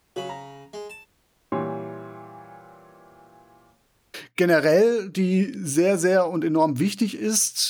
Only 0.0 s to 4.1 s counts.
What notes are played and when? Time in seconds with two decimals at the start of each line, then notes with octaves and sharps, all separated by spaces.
0.16 C#3 F#3 B5
0.29 A#5
0.73 G#3
0.90 A5
1.52 A#2 E3 G3 G4 C#5 C6